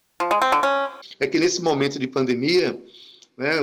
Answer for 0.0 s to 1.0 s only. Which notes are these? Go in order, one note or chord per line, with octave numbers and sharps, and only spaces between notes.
F3
G#3
C4
D3
C#4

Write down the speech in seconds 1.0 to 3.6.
é que nesse momento de pandemia, né,